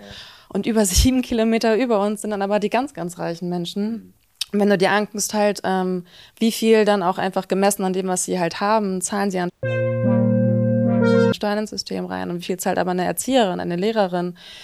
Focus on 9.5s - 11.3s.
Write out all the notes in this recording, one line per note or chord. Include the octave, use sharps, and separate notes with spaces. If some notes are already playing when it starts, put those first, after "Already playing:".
A#2 C5
G3 A#3
A#2
G3 A#3
A#4
C5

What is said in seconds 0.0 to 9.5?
Ja, ja. Und über sieben Kilometer über uns sind dann aber die ganz, ganz reichen Menschen wenn du dir anguckst, halt, ähm, wie viel dann auch einfach gemessen an dem, was sie halt haben, zahlen sie an